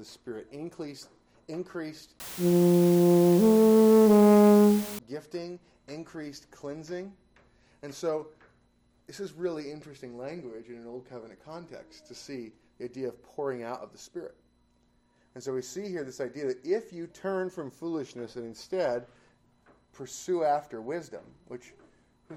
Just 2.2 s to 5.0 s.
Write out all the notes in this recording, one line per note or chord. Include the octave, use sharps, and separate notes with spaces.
F3
A3
G#3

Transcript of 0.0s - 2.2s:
the spirit, increased increased